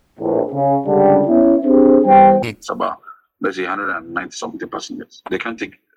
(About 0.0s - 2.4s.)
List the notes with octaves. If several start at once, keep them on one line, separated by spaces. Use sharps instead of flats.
A#1 E2 A2
C#3
C#2 D3 G3
B3 C#4 E4
C4 D4 G4 G#4 C5
E2 G3 C5 G5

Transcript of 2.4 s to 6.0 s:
It's about let's say 190 something passengers. They can't take